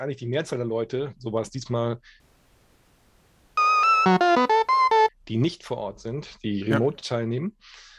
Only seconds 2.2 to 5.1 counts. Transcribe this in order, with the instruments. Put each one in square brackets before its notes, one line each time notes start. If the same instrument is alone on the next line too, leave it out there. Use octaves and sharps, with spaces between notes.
[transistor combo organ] D#6
E6
F#3
F4
B3
A4
C6
A4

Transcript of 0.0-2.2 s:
eigentlich die Mehrzahl der Leute, so war es diesmal,